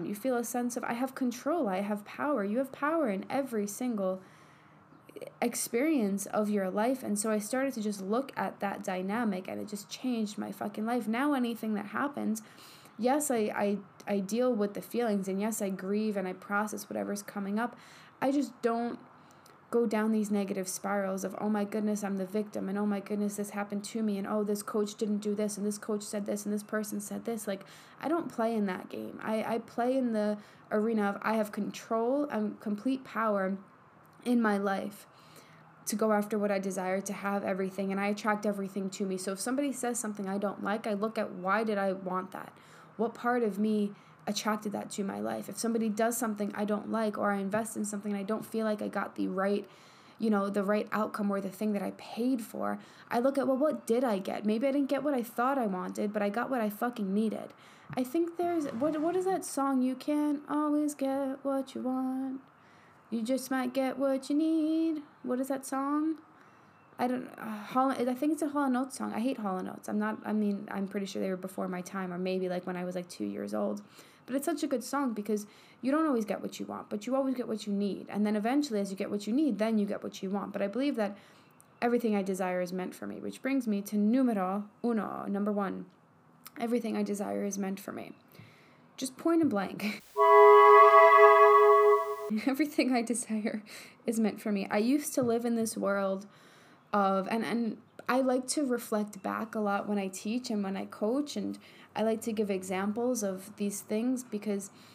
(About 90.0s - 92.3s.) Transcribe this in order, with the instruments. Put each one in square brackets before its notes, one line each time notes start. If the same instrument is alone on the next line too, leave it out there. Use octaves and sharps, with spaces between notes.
[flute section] G#4 E5 B5 C#6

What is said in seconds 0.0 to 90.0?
You feel a sense of I have control, I have power. You have power in every single experience of your life and so I started to just look at that dynamic and it just changed my fucking life. Now anything that happens yes, I, I, I deal with the feelings and yes, I grieve and I process whatever's coming up. I just don't go down these negative spirals of, oh my goodness, I'm the victim, and oh my goodness, this happened to me, and oh, this coach didn't do this, and this coach said this, and this person said this. Like, I don't play in that game. I, I play in the arena of I have control and complete power in my life to go after what I desire, to have everything, and I attract everything to me. So if somebody says something I don't like, I look at why did I want that? What part of me attracted that to my life? If somebody does something I don't like, or I invest in something I don't feel like I got the right you know, the right outcome or the thing that I paid for, I look at, well, what did I get? Maybe I didn't get what I thought I wanted, but I got what I fucking needed. I think there's, what, what is that song? You can't always get what you want. You just might get what you need. What is that song? I don't. Uh, I think it's a Hall & Oates song. I hate Hall & Oates. I'm not. I mean, I'm pretty sure they were before my time, or maybe like when I was like two years old. But it's such a good song because you don't always get what you want, but you always get what you need. And then eventually, as you get what you need, then you get what you want. But I believe that everything I desire is meant for me, which brings me to numero uno, number one. Everything I desire is meant for me. Just point and blank.